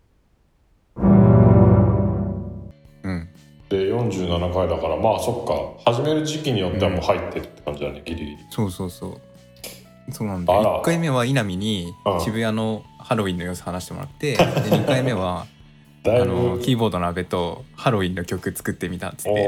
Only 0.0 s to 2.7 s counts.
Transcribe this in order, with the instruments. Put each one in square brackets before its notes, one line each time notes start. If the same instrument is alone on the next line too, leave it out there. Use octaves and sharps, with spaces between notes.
[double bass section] C#2 G2 A#2 E3 F#3 G3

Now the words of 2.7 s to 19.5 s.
うん。で47回だからまあそっか。始める時期によってはもう入ってるって感じだね、ギリギリ。そうそうそう。そうなんだ。あら。1回目は稲見にうん。渋谷のハロウィンの様子話してもらって、 で2回目は あのぶキーボードの阿部とハロウィンの曲作ってみたっつっおて。